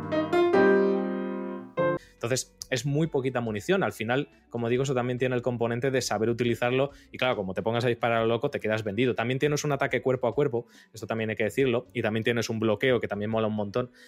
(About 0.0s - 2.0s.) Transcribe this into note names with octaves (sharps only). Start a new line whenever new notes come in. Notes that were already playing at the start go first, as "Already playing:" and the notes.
Already playing: G2 D#3 G3 A#3
D#4
F4
A#2 G3 C4 D#4 G4
D3 F3 C5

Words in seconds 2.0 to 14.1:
Entonces, es muy poquita munición. Al final, como digo, eso también tiene el componente de saber utilizarlo, y claro, como te pongas a disparar a loco, te quedas vendido. También tienes un ataque cuerpo a cuerpo, esto también hay que decirlo, y también tienes un bloqueo que también mola un montón.